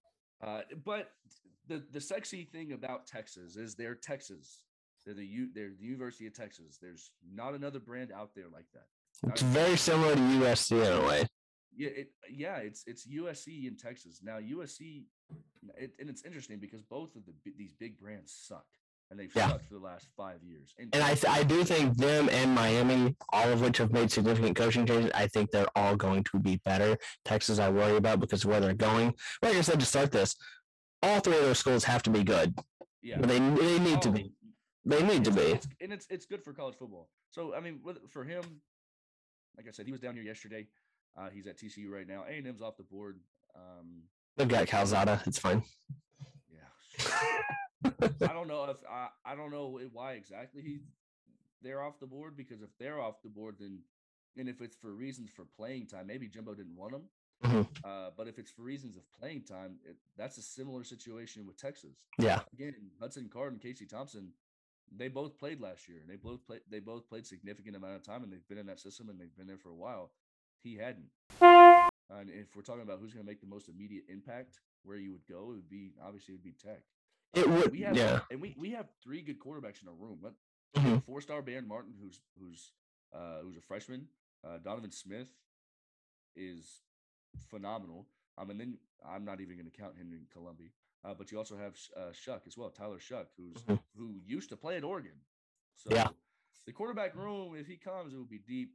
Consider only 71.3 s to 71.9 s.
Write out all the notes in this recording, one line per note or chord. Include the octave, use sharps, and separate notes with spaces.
F4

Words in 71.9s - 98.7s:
and if we're talking about who's going to make the most immediate impact where you would go it would be obviously it would be tech it would we have yeah and we we have three good quarterbacks in our room but mm-hmm. four star Behren Morton who's who's uh who's a freshman uh donovan smith is phenomenal um and then i'm not even going to count henry Colombi. Uh, but you also have uh, Shough as well, Tyler Shough, who's mm-hmm. who used to play at Oregon. So yeah. the quarterback room, if he comes, it would be deep.